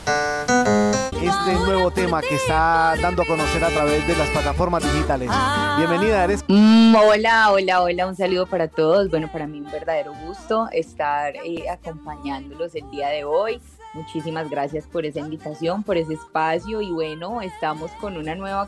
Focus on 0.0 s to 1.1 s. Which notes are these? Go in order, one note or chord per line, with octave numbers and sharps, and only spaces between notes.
D3
B3
G#2
C4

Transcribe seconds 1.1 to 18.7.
este nuevo tema que está dando a conocer a través de las plataformas digitales. Bienvenida, eres. Mm, hola, hola, hola, un saludo para todos. Bueno, para mí un verdadero gusto estar eh, acompañándolos el día de hoy. Muchísimas gracias por esa invitación, por ese espacio y bueno, estamos con una nueva